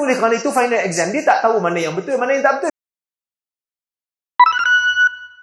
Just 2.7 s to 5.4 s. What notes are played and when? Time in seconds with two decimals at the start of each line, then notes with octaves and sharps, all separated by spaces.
4.40 B5
4.46 E6
4.53 F#6
4.59 F6
4.66 F#6